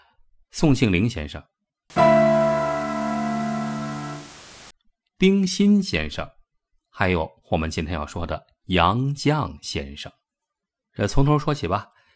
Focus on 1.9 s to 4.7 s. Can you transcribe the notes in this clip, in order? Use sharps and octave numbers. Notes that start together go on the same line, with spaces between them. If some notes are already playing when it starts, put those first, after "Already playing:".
D2 F4 E5 B5